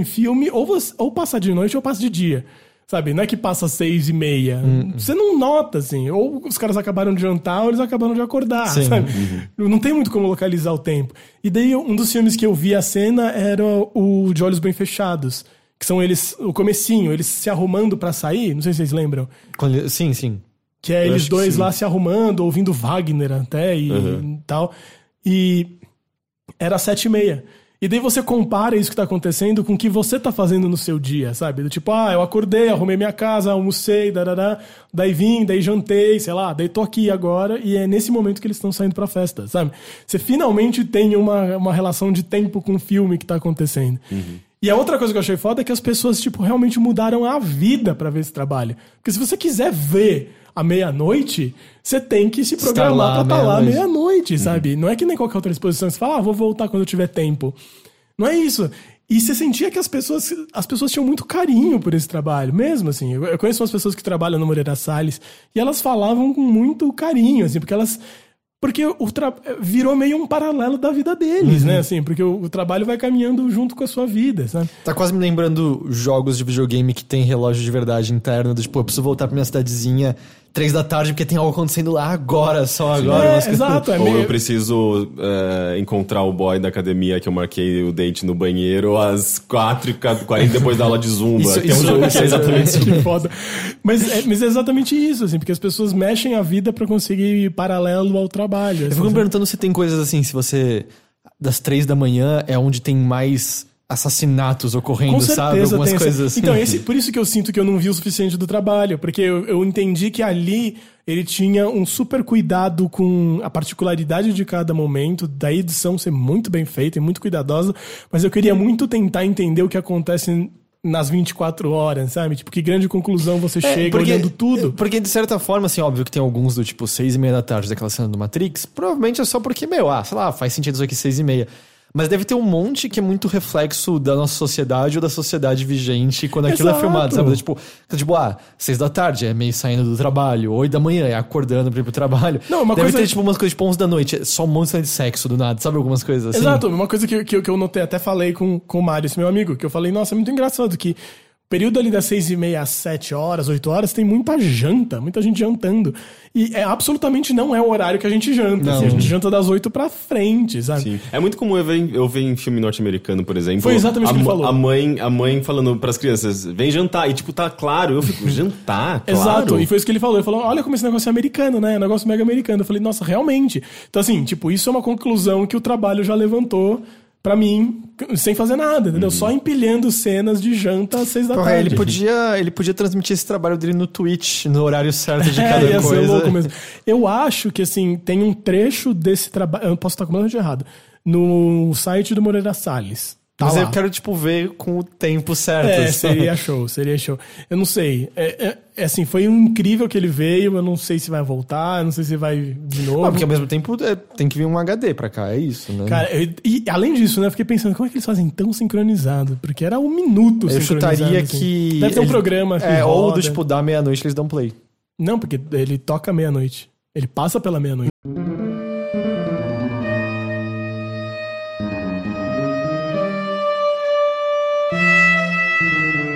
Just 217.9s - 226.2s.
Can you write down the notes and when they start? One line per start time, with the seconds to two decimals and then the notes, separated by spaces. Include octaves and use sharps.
218.05 C#3
218.16 F3
218.26 E3
218.39 A3
218.48 D5
218.94 G#3
219.04 A3
219.16 F3
219.26 E3
219.38 A#2
219.49 A#2
219.60 B2
219.71 A#2
219.83 A2 D#5
220.27 D#5
221.60 G#2
221.72 G2
221.82 F#2
222.04 G#2 D#5
222.15 G2
222.27 C3
222.38 C#3
222.64 D#3
222.80 D#3
222.93 G3 D5
223.82 D5
224.72 F3 E5
225.17 E5
225.60 E3
225.72 D#3
225.84 D#3
225.94 D3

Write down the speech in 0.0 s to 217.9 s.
filme ou, você, ou passa de noite ou passa de dia. Sabe? Não é que passa seis e meia. Você não nota, assim. Ou os caras acabaram de jantar ou eles acabaram de acordar, Sim. sabe? Não tem muito como localizar o tempo. E daí, um dos filmes que eu vi a cena era o De Olhos Bem Fechados. Que são eles, o comecinho, eles se arrumando pra sair. Não sei se vocês lembram. Ele- sim, sim. Que é Eu eles dois lá se arrumando, ouvindo Wagner até e Uhum. tal. E era sete e meia. E daí você compara isso que tá acontecendo com o que você tá fazendo no seu dia, sabe? Do tipo, ah, eu acordei, arrumei minha casa, almocei, darará, daí vim, daí jantei, sei lá, daí tô aqui agora, e é nesse momento que eles estão saindo pra festa, sabe? Você finalmente tem uma, uma relação de tempo com o filme que tá acontecendo. E a outra coisa que eu achei foda é que as pessoas, tipo, realmente mudaram a vida pra ver esse trabalho. Porque se você quiser ver à meia-noite, você tem que se programar à estar lá à meia-noite. meia-noite, sabe? Não é que nem qualquer outra exposição, você fala, ah, vou voltar quando eu tiver tempo. Não é isso. E você sentia que as pessoas, as pessoas tinham muito carinho por esse trabalho, mesmo assim. Eu, conheço umas pessoas que trabalham no Moreira Salles e elas falavam com muito carinho, assim, porque elas. Porque o tra... virou meio um paralelo da vida deles, né? Assim, porque o, o trabalho vai caminhando junto com a sua vida, sabe? Tá quase me lembrando jogos de videogame que tem relógio de verdade interno. Do, tipo, eu preciso voltar pra minha cidadezinha três da tarde porque tem algo acontecendo lá agora, só agora. é, exato, é Ou meio. eu preciso é, encontrar o boy da academia que eu marquei o date no banheiro às 4h40 depois da aula de zumba. Isso- Tem um isso- jogo que é exatamente isso. que foda. Mas é, mas é exatamente isso, assim, porque as pessoas mexem a vida pra conseguir ir paralelo ao trabalho. Eu assim, fico me sabe? perguntando se tem coisas assim, se você. Das três da manhã é onde tem mais assassinatos ocorrendo, Com sabe? Algumas coisas assim. Então, esse, por isso que eu sinto que eu não vi o suficiente do trabalho, porque eu, eu entendi que ali ele tinha um super cuidado com a particularidade de cada momento, da edição ser muito bem feita e muito cuidadosa, mas eu queria muito tentar entender o que acontece nas 24 horas, sabe? Tipo, que grande conclusão você É, chega porque- olhando tudo. Porque, de certa forma, assim, óbvio que tem alguns do tipo seis e meia da tarde daquela cena do Matrix, provavelmente é só porque, meu, ah, sei lá, faz sentido isso aqui seis e meia. Mas deve ter um monte que é muito reflexo da nossa sociedade ou da sociedade vigente quando aquilo é Exato. filmado, sabe? Tipo, tipo, ah, seis da tarde é meio saindo do trabalho, oito da manhã é acordando pra ir pro trabalho. Não, uma deve coisa- ter, tipo, umas coisas tipo onze da noite, é só um monte de sexo do nada, sabe? Algumas coisas assim. Exato, uma coisa que, que, eu- que eu notei, até falei com, com o Mário, esse meu amigo, que eu falei, nossa, é muito engraçado que período ali das seis e meia às sete horas, oito horas, tem muita janta, muita gente jantando. E é absolutamente não é o horário que a gente janta. Assim, a gente janta das oito pra frente, sabe? Sim. É muito comum eu ver, em- eu ver em filme norte-americano, por exemplo. Foi exatamente a, o que ele falou. A mãe, a mãe falando pras crianças, vem jantar. E tipo, tá claro. Eu fico, jantar? Claro. Exato, e foi isso que ele falou. Ele falou: olha como esse negócio é americano, né? É um negócio mega americano. Eu falei, nossa, realmente. Então, assim, tipo, isso é uma conclusão que o trabalho já levantou pra mim, sem fazer nada, entendeu? Só empilhando cenas de janta às seis da tarde. ele podia, ele podia transmitir esse trabalho dele no Twitch, no horário certo de É, cada ia coisa. ser louco mesmo. Eu acho que, assim, tem um trecho desse trabalho. Eu posso estar completamente errado. No site do Moreira Salles. Tá Mas lá. eu quero, tipo, ver com o tempo certo. É, sabe? seria show, seria show. Eu não sei. É, é- é assim, foi um incrível que ele veio, eu não sei se vai voltar, eu não sei se vai de novo. Ah, porque ao mesmo tempo é, tem que vir um HD pra cá, é isso, né? Cara, eu- e além disso, né, eu fiquei pensando, como é que eles fazem tão sincronizado? Porque era um minuto eu chutaria assim. que. Deve ter um ele- programa que É, ou do tipo, da meia-noite eles dão play. Não, porque ele toca meia-noite. Ele passa pela meia-noite.